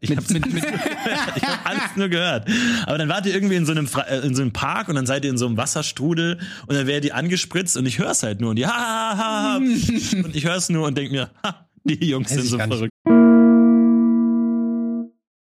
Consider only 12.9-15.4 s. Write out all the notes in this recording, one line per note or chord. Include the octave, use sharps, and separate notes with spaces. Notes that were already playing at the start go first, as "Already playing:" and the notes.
A#3 E4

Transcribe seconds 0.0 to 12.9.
Ich habe hab alles nur gehört. Aber dann wart ihr irgendwie in so einem Fra- äh, in so einem Park und dann seid ihr in so einem Wasserstrudel und dann werdet ihr angespritzt und ich hör's halt nur und die ha, ha, ha, ha. und ich hör's nur und denk mir, ha, die Jungs Weiß sind ich so verrückt.